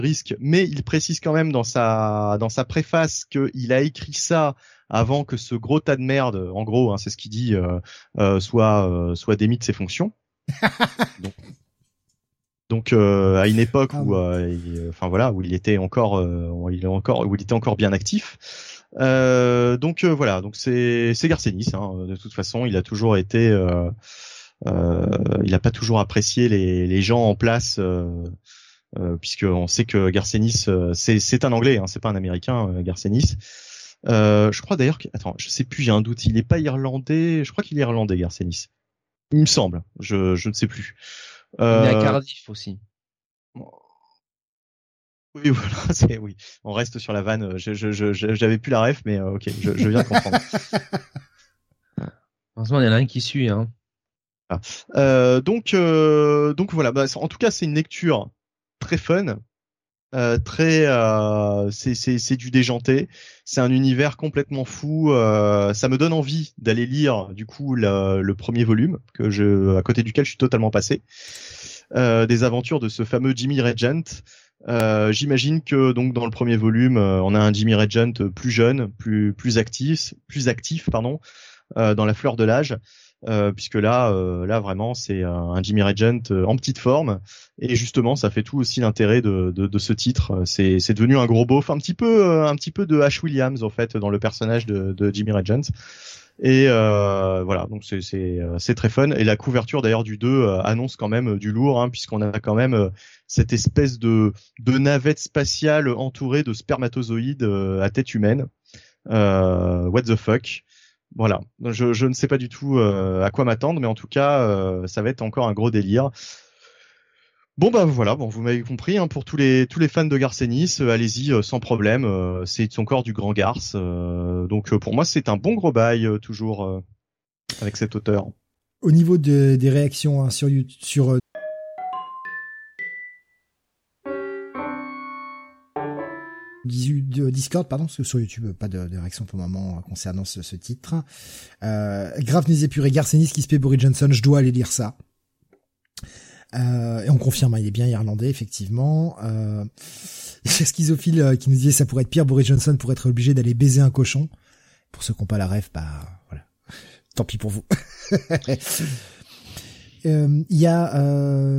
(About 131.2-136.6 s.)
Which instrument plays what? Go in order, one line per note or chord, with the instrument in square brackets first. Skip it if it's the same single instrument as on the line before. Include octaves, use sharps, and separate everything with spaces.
[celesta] D#5
F#5
C6
A6
B6
[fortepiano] C#4 [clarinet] G4
[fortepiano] C4 D4 [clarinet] C#6
[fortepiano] D3
[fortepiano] E4 C#5 [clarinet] F4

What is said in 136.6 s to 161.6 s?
Discord, pardon, parce que sur YouTube pas de, de réaction pour le moment concernant ce, ce titre. Euh, Grave n'est épuré Garcenis qui se paie Boris Johnson, je dois aller lire ça. Euh, et on confirme, hein, il est bien irlandais, effectivement. Euh, Schizophile euh, qui nous disait ça pourrait être pire, Boris Johnson pourrait être obligé d'aller baiser un cochon. Pour ceux qui n'ont pas la rêve, bah voilà. Tant pis pour vous. Euh, il y a...